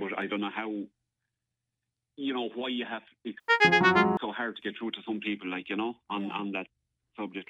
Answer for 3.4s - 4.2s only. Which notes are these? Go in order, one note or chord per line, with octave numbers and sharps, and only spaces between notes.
A#4
G#4
F3
G#4
F#3 F#4
G#3 F4